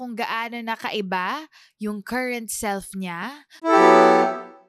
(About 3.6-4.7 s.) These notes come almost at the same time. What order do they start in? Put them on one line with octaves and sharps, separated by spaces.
E4 A4 G4 F#3 B3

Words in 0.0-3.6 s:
kung gaano nakaiba yung current self niya